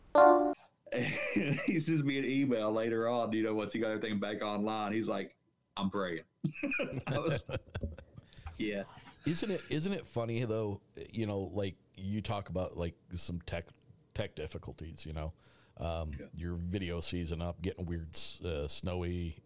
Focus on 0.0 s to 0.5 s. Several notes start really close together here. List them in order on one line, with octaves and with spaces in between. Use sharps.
D4 F4 F#4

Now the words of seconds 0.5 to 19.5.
And he sends me an email later on. You know, once he got everything back online, he's like, "I'm praying." Was, yeah, Isn't it isn't it funny though? You know, like you talk about like some tech tech difficulties. You know, um, your video season up, getting weird, uh, snowy.